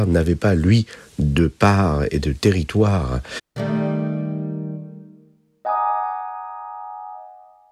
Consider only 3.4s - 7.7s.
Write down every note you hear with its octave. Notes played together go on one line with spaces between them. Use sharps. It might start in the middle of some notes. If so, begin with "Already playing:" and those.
D#3 G3 A3
D#5 F#5 G#5 A#5 D6 D#6